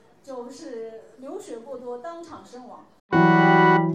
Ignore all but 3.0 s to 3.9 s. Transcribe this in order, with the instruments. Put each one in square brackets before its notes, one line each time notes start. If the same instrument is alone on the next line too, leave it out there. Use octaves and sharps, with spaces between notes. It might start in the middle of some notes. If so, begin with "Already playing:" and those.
[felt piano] E3 F#3 [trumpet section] G3 G5 B5 [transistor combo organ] F#4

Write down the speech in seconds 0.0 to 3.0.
就是流血过多，当场身亡。